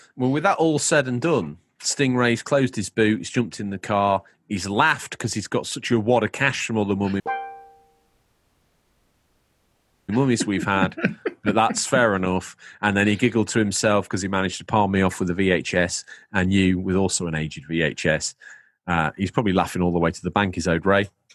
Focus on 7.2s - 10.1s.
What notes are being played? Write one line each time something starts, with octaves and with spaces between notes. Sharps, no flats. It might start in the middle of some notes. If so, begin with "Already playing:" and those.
A#4 G5 C6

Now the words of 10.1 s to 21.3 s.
mummies we've had, but that's fair enough. And then he giggled to himself because he managed to palm me off with a VHS and you with also an aged VHS. Uh, he's probably laughing all the way to the bank, his owed Ray.